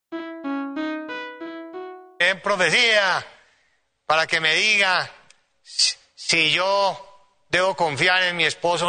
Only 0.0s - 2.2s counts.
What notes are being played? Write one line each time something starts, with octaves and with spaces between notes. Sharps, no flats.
E4
C#4
D#4
B4
E4
F#4